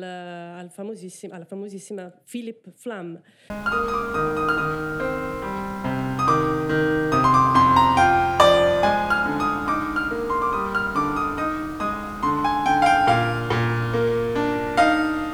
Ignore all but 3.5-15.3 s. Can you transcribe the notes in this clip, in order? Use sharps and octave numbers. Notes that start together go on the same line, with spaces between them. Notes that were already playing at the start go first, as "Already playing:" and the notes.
Already playing: G#3
F6
A#3 D#6
D#6
D6
D#3 D#6
D#6
F6
D#3 D#6
C4
G3
C3
D#6
D#3 D6
D#3
C3 D#6
C6
D6
F2 C6
A#5
F4 G5
F3 D5
G#3 G#5
F6
D3
D#6
D#4 D6
F6
A#3
C6
D6
G3 D#6
F6
D3 D6
D#6
D#4 D#6
G#3 D#6
D3 C6
G#5
D3 G5
F5
G5
A#2 F5
A#2
A#3
D4
D#4 F5